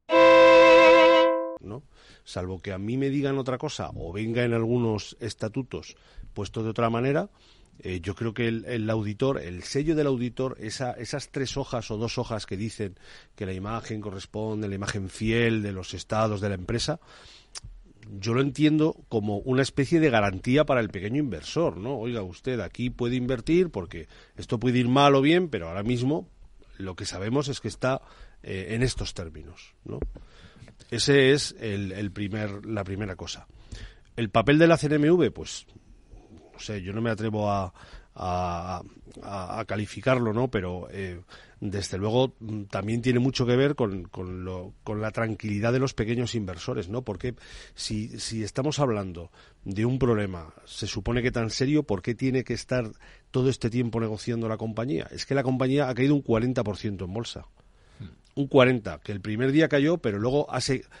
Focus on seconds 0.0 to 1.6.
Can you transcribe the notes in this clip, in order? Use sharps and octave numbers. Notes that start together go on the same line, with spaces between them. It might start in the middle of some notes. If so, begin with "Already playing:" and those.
E4 C5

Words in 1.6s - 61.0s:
¿no? Salvo que a mí me digan otra cosa o venga en algunos estatutos puesto de otra manera, eh, yo creo que el, auditor, el sello del auditor, esa, esas tres hojas o dos hojas que dicen que la imagen corresponde, la imagen fiel de los estados de la empresa, yo lo entiendo como una especie de garantía para el pequeño inversor, ¿no? Oiga, usted aquí puede invertir porque esto puede ir mal o bien, pero ahora mismo lo que sabemos es que está eh, en estos términos, ¿no? Ese es el, primer, la primera cosa. El papel de la CNMV, pues, no sé, yo no me atrevo a, a, calificarlo, ¿no? Pero eh, desde luego mm, también tiene mucho que ver con, con, lo, con, la tranquilidad de los pequeños inversores, ¿no? Porque si, si estamos hablando de un problema, se supone que tan serio, ¿por qué tiene que estar todo este tiempo negociando la compañía? Es que la compañía ha caído un 40% en bolsa un 40, que el primer día cayó, pero luego hace,